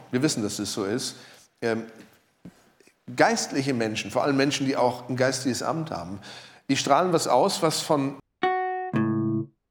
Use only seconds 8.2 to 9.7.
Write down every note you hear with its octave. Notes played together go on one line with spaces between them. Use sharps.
F#4
C#2 A2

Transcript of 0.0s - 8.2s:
Wir wissen, dass das so ist. Ähm, geistliche Menschen, vor allem Menschen, die auch ein geistliches Amt haben, die strahlen was aus, was von